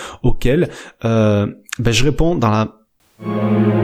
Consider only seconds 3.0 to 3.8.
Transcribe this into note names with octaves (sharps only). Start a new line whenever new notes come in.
A2 F3 G#3 C#6